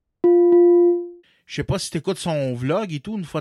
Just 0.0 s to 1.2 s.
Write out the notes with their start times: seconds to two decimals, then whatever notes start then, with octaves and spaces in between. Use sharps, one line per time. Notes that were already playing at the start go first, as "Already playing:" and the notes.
0.24 F4
0.52 F4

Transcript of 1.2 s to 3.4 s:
je sais pas si t'écoutes son vlog et tout, une fois